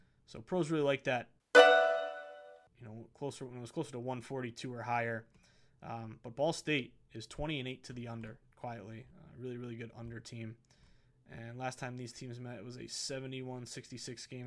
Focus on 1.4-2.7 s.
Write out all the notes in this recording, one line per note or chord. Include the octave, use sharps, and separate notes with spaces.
B4 D5 E5 F#5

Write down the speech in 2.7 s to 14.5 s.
You know, closer when it was closer to 142 or higher. Um, but Ball State is 20 and 8 to the under quietly. Uh, really, really good under team. And last time these teams met, it was a 71 66 game.